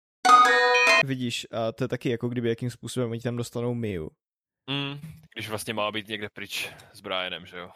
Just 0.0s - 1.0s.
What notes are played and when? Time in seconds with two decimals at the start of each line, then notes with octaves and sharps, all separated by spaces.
0.25 F#5 D#6
0.45 B4 G#6 A#6
0.74 D7 D#7 G7
0.87 E5 C6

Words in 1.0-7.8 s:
Vidíš, a to je taky jako kdyby jakým způsobem oni tam dostanou Miu. Mm, když vlastně má být někde pryč s Brianem, že jo.